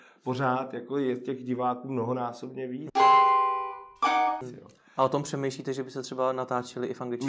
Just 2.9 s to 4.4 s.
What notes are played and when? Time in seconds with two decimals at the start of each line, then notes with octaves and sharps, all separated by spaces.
2.95 G4 G#4 B4 C6
4.02 D#4 F#5 G#5 D6